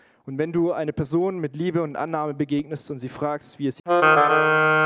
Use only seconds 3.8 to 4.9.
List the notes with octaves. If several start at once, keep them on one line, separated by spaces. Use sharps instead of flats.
F3
D#3
D3
D#3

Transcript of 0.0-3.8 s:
Und wenn du eine Person mit Liebe und Annahme begegnest und sie fragst, wie es